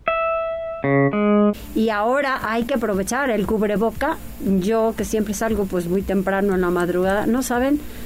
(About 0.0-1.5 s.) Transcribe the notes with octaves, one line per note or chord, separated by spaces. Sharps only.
E5
C#3
G#3